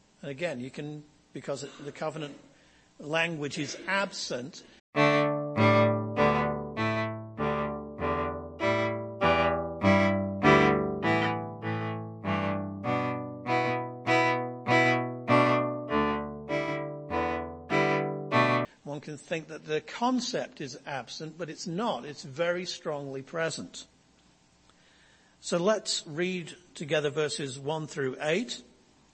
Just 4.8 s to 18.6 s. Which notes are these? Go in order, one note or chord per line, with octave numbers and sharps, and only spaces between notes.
D3 A3 D4
A2 G3 D4
D2 D3 G3 B3
A2 A3 E4
D2 D3 G3
E2 D3 G3
A2 G3 E4
E2 E3 G3
G2 G3 E4
D2 D3 G3 B3 E4
A2 E3 B3 E4
A2 E3 A3
G2 E3 A3 D4
B2 B3 D4
B2 B3 E4
B2 B3 E4
B2 B3 E4
B2 A3 D4
D2 D3 A3
D3 G3 E4
E2 D3 B3 E4
D3 G3 B3 E4
B2 A3 D4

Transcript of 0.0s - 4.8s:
and again, you can, because the covenant language is absent,